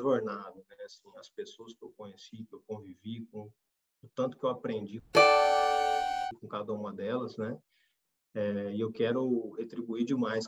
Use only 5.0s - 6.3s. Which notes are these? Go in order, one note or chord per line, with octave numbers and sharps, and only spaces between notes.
A4 D5 F#5 G5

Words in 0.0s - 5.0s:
jornada, né? Assim, as pessoas que eu conheci, que eu convivi com, o tanto que eu aprendi